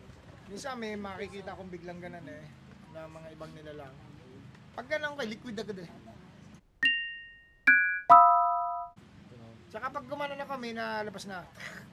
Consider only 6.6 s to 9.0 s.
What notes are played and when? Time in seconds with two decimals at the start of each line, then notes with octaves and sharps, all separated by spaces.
6.83 A#6 F7
7.67 F#6 G#6 D7
8.10 F5 B5 D#6 E6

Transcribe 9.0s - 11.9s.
Tsaka pag gumanon ako, may nalabas na,